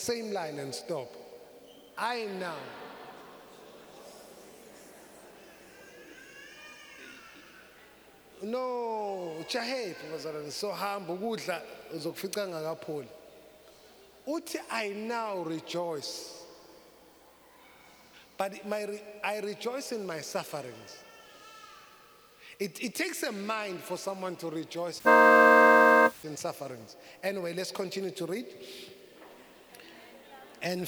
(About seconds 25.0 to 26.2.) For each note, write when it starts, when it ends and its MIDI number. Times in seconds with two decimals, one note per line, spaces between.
25.06 26.06 58
25.06 26.06 63
25.06 26.06 72